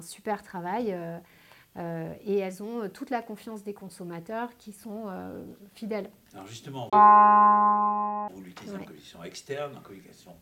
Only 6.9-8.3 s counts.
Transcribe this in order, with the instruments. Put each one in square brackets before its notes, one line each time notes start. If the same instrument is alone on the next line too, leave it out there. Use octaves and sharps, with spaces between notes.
[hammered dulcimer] G#3